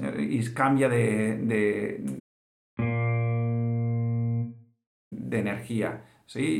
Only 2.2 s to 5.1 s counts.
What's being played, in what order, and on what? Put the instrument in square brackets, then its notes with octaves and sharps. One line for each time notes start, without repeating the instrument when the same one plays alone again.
[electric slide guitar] A#2 A#3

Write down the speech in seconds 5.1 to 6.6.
energía. ¿sí?